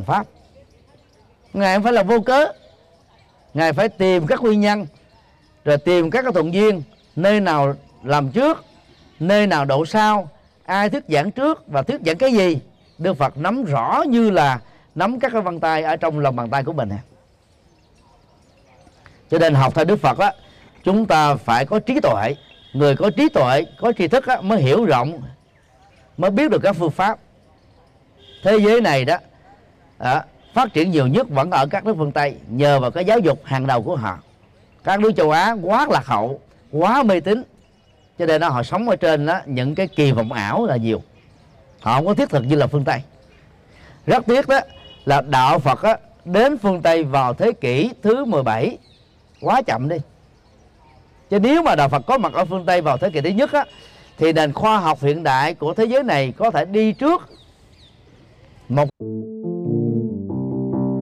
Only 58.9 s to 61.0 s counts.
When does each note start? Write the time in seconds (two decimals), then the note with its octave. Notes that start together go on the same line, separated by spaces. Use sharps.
59.00 A2 A3
59.21 A3
59.43 F3
59.65 A#2 D3
59.86 A3
60.08 G2
60.29 C2
60.51 C2
60.73 C2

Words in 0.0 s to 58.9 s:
pháp. Ngài không phải là vô cớ. Ngài phải tìm các nguyên nhân Rồi tìm các cái thuận duyên Nơi nào làm trước Nơi nào độ sau Ai thuyết giảng trước và thuyết giảng cái gì. Đức Phật nắm rõ như là Nắm các cái vân tay ở trong lòng bàn tay của mình. Cho nên học theo Đức Phật á Chúng ta phải có trí tuệ. Người có trí tuệ, có tri thức á, mới hiểu rộng Mới biết được các phương pháp thế giới này đó à, phát triển nhiều nhất vẫn ở các nước phương tây nhờ vào cái giáo dục hàng đầu của họ. Các nước châu á quá lạc hậu quá mê tín cho nên đó họ sống ở trên đó những cái kỳ vọng ảo là nhiều. Họ không có thiết thực như là phương tây. Rất tiếc đó là đạo phật đó, đến phương tây vào thế kỷ thứ 17 quá chậm đi. Chứ nếu mà đạo phật có mặt ở phương tây vào thế kỷ thứ nhất á, thì nền khoa học hiện đại của thế giới này có thể đi trước một